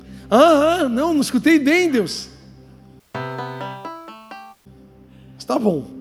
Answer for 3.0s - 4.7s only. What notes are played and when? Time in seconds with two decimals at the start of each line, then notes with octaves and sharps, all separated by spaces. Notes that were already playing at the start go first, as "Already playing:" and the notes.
3.14 C3 B3
3.38 B3
3.61 G3
3.85 E4
4.08 A3
4.31 G4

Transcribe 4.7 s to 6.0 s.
Está bom.